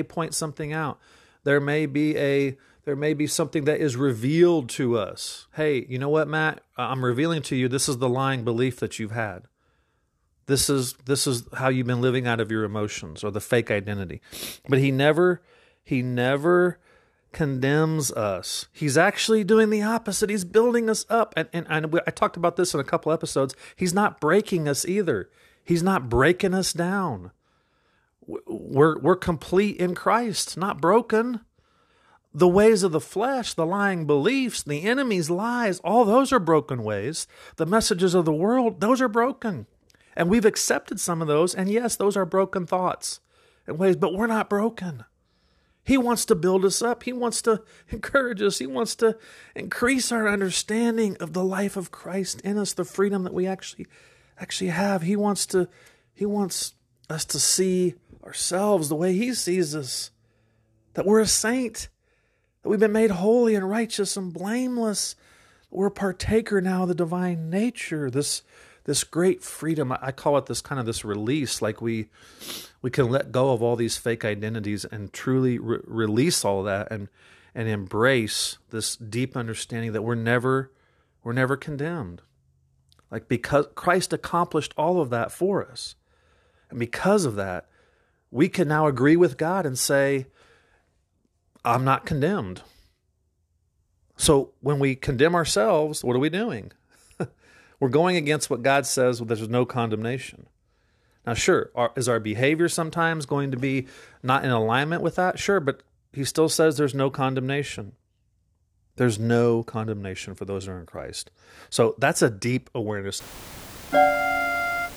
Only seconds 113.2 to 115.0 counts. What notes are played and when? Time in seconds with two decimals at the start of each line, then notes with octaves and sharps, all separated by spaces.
113.92 C#4 D5 F5 F#5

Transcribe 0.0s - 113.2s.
point something out. There may be a there may be something that is revealed to us. Hey, you know what, Matt? I'm revealing to you this is the lying belief that you've had. This is this is how you've been living out of your emotions or the fake identity. But he never he never condemns us. He's actually doing the opposite. He's building us up. And, and, and I talked about this in a couple episodes. He's not breaking us either. He's not breaking us down we're we're complete in Christ, not broken. The ways of the flesh, the lying beliefs, the enemy's lies, all those are broken ways. The messages of the world, those are broken. And we've accepted some of those, and yes, those are broken thoughts and ways, but we're not broken. He wants to build us up. He wants to encourage us. He wants to increase our understanding of the life of Christ in us, the freedom that we actually actually have. He wants to he wants us to see ourselves the way He sees us, that we're a saint, that we've been made holy and righteous and blameless. We're a partaker now of the divine nature. This this great freedom. I call it this kind of this release, like we we can let go of all these fake identities and truly re- release all that and and embrace this deep understanding that we're never we're never condemned. Like because Christ accomplished all of that for us. And because of that, we can now agree with God and say, I'm not condemned. So when we condemn ourselves, what are we doing? We're going against what God says there's no condemnation. Now, sure, our, is our behavior sometimes going to be not in alignment with that? Sure, but he still says there's no condemnation. There's no condemnation for those who are in Christ. So that's a deep awareness.